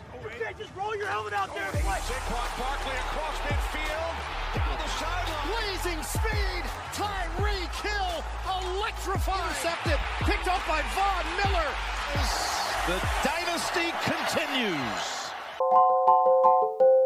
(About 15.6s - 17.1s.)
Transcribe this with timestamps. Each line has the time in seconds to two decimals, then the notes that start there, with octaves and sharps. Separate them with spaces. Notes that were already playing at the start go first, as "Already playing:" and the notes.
Already playing: C5 F#5 A5 C6
15.71 F#5 A5 C6
15.90 C5
16.07 F#5 A5 C6
16.26 C5
16.44 F#5 A5 C6
16.62 A4
16.80 C5 G5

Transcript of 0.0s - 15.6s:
You can't just roll your helmet out there and play. Saquon Barkley across midfield, down the sideline. Blazing speed, Tyreek Hill, electrifying. Intercepted, picked up by Von Miller. The dynasty continues.